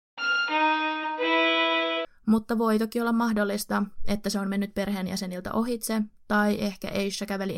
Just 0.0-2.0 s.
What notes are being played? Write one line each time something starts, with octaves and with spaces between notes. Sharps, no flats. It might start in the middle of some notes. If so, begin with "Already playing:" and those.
F6
D#4
E4 B4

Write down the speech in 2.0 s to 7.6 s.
mutta voi toki olla mahdollista, että se on mennyt perheenjäseniltä ohitse, tai ehkä Aisha käveli